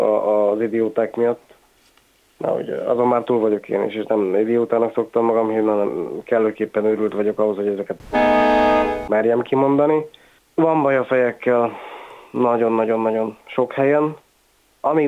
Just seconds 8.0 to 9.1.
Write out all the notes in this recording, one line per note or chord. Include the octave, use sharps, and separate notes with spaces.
A3 B3 D#4 G#4